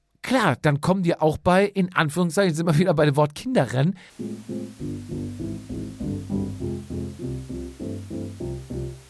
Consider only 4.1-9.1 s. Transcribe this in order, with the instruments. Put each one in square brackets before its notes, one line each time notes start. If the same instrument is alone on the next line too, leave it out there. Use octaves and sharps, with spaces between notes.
[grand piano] A2 F3 G#3 C4
A2 F3 G#3 C4
G1 G2 D3 F3
G1 G2 D3 F3
G#1 G#2 E3
G#1 G#2 E3
G#1 G2 D3 G3
G#1 G2 D3 G3
F2 C3 F3 G#3
F2 C3 F3 G#3
C2 C3 F3
C2 C3 F3
G2 E3 A3 C4
G2 E3 A3 C4
C2 C3 F3
C2 C3 F3